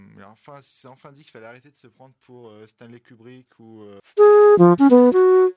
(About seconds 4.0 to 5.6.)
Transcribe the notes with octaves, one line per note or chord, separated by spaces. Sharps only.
G#4
F3
C#4
B3
F#4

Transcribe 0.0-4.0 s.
enfin, c'est enfin dit qu'il fallait arrêter de se prendre pour euh, Stanley Kubrick ou.